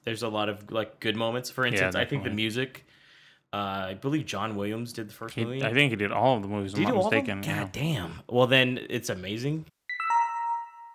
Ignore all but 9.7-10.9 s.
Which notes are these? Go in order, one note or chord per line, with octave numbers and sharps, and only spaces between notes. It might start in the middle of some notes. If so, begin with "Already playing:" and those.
B6
E6
A#5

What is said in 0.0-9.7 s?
There's a lot of like good moments. For instance, I think the music. Uh, I believe John Williams did the first He- movie. I think he did all of the movies. Did he I'm do not all of mistaken. them? yeah. God damn. Well, then it's amazing.